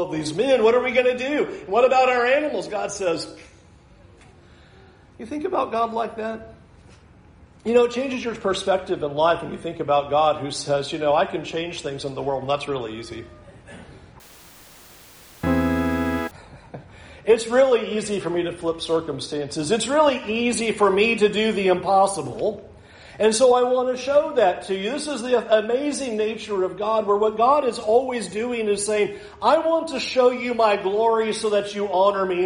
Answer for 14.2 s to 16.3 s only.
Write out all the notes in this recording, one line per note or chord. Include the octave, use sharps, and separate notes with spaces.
E2 B3 C4 E4 G#4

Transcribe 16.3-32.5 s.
it's really easy for me to flip circumstances. It's really easy for me to do the impossible. And so I want to show that to you. This is the amazing nature of God, where what God is always doing is saying, I want to show you my glory so that you honor me.